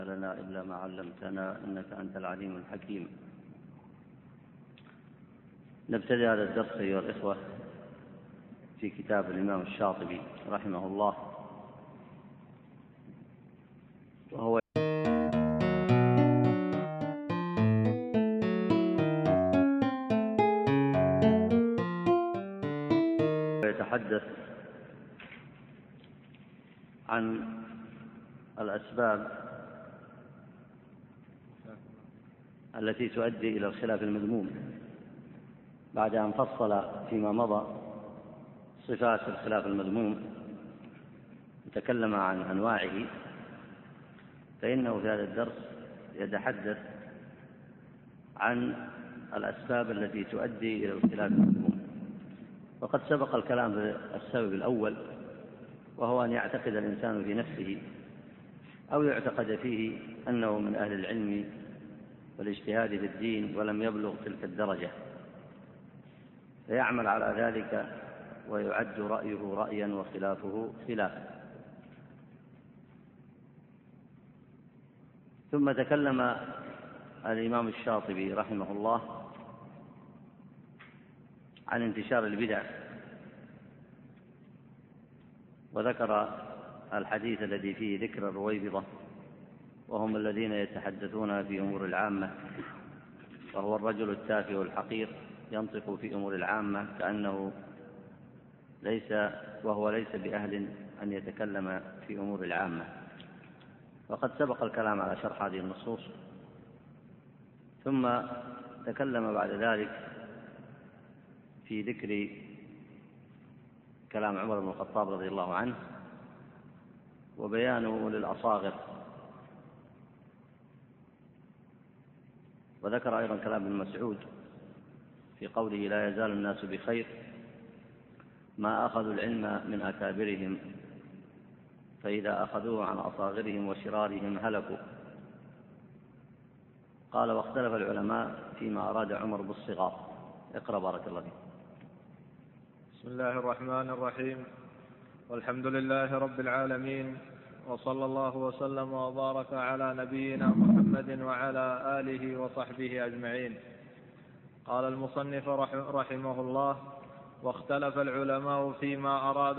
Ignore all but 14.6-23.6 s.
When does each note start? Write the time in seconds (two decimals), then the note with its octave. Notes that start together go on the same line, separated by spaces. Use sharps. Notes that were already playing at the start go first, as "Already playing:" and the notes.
14.76 D#3
15.05 D#2
15.33 D#2
15.60 F#3
15.89 B2
16.17 D4
16.44 F#3
16.72 D#3
17.01 D4
17.30 F3
17.57 A2
17.85 B3
18.14 A3
18.42 F#3
18.70 E4
18.98 D#3
19.25 F#2
19.53 C#4
19.82 C4
20.10 A3
20.38 G#4
20.67 C#3
20.94 F#2
21.22 A3
21.50 A#3
21.78 F3
22.06 F4
22.34 G3
22.63 D3
22.90 E4
23.19 D#3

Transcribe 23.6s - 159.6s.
يتحدث عن الأسباب التي تؤدي إلى الخلاف المذموم بعد أن فصل فيما مضى صفات الخلاف المذموم وتكلم عن أنواعه فإنه في هذا الدرس يتحدث عن الأسباب التي تؤدي إلى الخلاف المذموم. وقد سبق الكلام في السبب الأول وهو أن يعتقد الإنسان في نفسه أو يعتقد فيه أنه من أهل العلم والاجتهاد في الدين ولم يبلغ تلك الدرجة. فيعمل على ذلك ويعد رأيه رأيا وخلافه خلافا. ثم تكلم الإمام الشاطبي رحمه الله عن انتشار البدع وذكر الحديث الذي فيه ذكر الرويبضة وهم الذين يتحدثون في أمور العامة وهو الرجل التافه الحقير ينطق في أمور العامة كأنه ليس وهو ليس بأهل أن يتكلم في أمور العامة. وقد سبق الكلام على شرح هذه النصوص ثم تكلم بعد ذلك في ذكر كلام عمر بن الخطاب رضي الله عنه وبيانه للأصاغر. وذكر أيضا كلام ابن مسعود في قوله لا يزال الناس بخير ما أخذوا العلم من أكابرهم فإذا أخذوه عن أصاغرهم وشرارهم هلكوا. قال واختلف العلماء فيما أراد عمر بالصغار. اقرأ بارك الله فيك. بسم الله الرحمن الرحيم. والحمد لله رب العالمين وصلى الله وسلم وبارك على نبينا محمد وعلى آله وصحبه أجمعين. قال المصنف رحمه الله واختلف العلماء فيما أراد